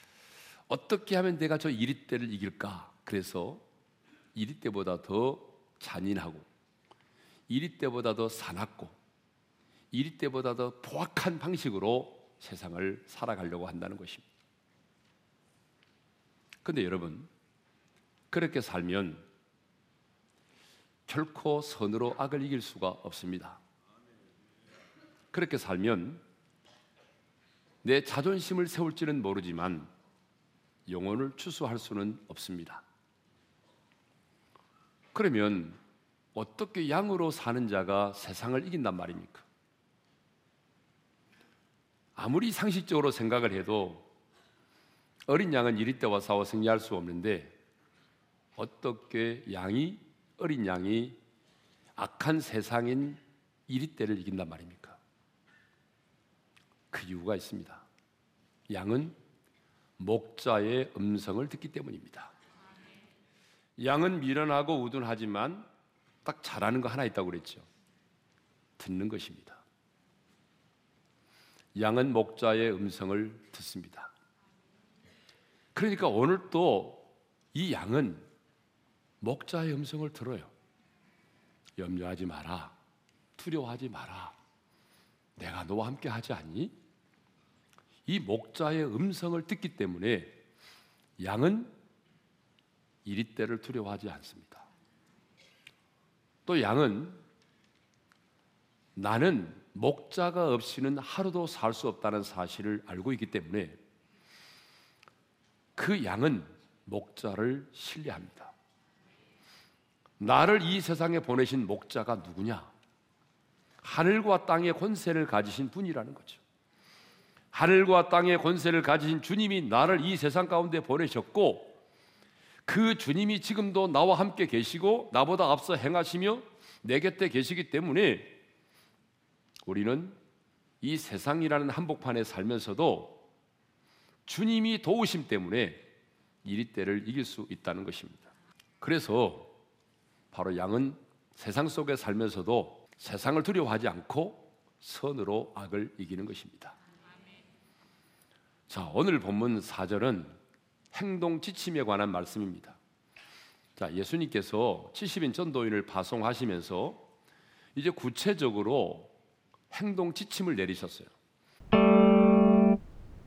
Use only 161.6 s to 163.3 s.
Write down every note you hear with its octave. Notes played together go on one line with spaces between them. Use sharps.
G3 A3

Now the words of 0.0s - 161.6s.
어떻게 하면 내가 저 이리 때를 이길까? 그래서 이리 때보다 더 잔인하고 이리 때보다 더 사납고 이리 때보다 더 포악한 방식으로 세상을 살아가려고 한다는 것입니다. 근데 여러분, 그렇게 살면 결코 선으로 악을 이길 수가 없습니다. 그렇게 살면 내 자존심을 세울지는 모르지만 영혼을 추수할 수는 없습니다. 그러면 어떻게 양으로 사는 자가 세상을 이긴단 말입니까? 아무리 상식적으로 생각을 해도 어린 양은 이리 때와 싸워 승리할 수 없는데 어떻게 양이 어린 양이 악한 세상인 이리 때를 이긴단 말입니까? 그 이유가 있습니다. 양은 목자의 음성을 듣기 때문입니다. 양은 미련하고 우둔하지만 딱 잘하는 거 하나 있다고 그랬죠. 듣는 것입니다. 양은 목자의 음성을 듣습니다. 그러니까 오늘 또이 양은 목자의 음성을 들어요. 염려하지 마라. 두려워하지 마라. 내가 너와 함께 하지 않니? 이 목자의 음성을 듣기 때문에 양은 이리때를 두려워하지 않습니다. 또 양은 나는 목자가 없이는 하루도 살수 없다는 사실을 알고 있기 때문에 그 양은 목자를 신뢰합니다. 나를 이 세상에 보내신 목자가 누구냐? 하늘과 땅의 권세를 가지신 분이라는 거죠. 하늘과 땅의 권세를 가지신 주님이 나를 이 세상 가운데 보내셨고 그 주님이 지금도 나와 함께 계시고 나보다 앞서 행하시며 내 곁에 계시기 때문에 우리는 이 세상이라는 한복판에 살면서도 주님이 도우심 때문에 이리 때를 이길 수 있다는 것입니다. 그래서 바로 양은 세상 속에 살면서도 세상을 두려워하지 않고 선으로 악을 이기는 것입니다. 자, 오늘 본문 4절은 행동 지침에 관한 말씀입니다. 자, 예수님께서 70인 전도인을 파송하시면서 이제 구체적으로 행동 지침을 내리셨어요.